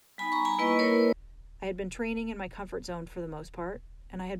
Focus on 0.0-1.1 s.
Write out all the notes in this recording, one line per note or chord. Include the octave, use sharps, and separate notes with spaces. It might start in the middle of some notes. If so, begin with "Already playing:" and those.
G3 B3 D#4 G#5 B5
A#5 C#6
G#5 B5
A#3 E4 B4 D#5
A#4 C#5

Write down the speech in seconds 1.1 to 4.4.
I had been training in my comfort zone for the most part, and I had